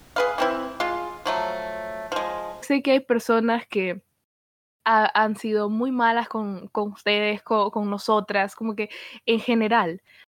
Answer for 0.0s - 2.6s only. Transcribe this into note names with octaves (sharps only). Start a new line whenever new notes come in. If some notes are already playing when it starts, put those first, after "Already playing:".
G#4 B4 F5
E3 C4 E4
G#3 F4
F3 F#3 A3
F3 G#3